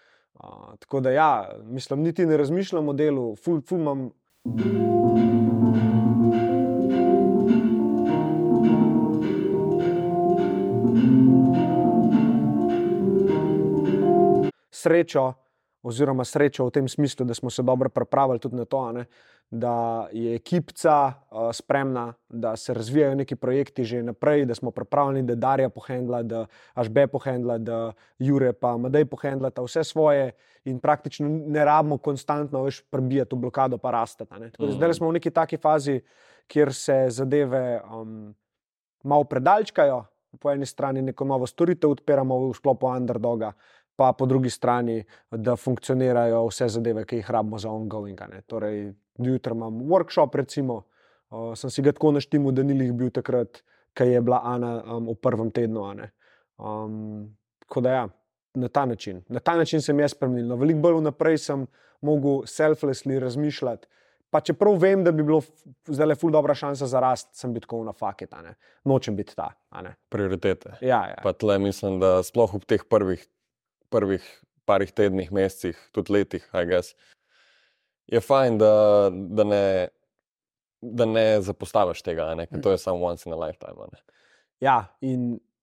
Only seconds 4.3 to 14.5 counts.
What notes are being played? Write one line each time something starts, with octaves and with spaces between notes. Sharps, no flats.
A2
G3
F4
F4
A2
A2
A3
A2
A3
A#2
A#2
A3
F4
F4
C4
C4
G3
F4
G3
G3
A3
A3
F4
D4
F4
D#3
F4
F4
A3
D#3
A3
D#3
D#3
G3
G3
D#3
F4
F3
F3
F4
G3
D4
G3
A#2
A3
C3
C3
F3
F3
D#4
F3
A3
D3
A3
D3
D3
F4
F4
G3
G3
G3
D#3
G3
D#3
D4
G3
F4
G3
D3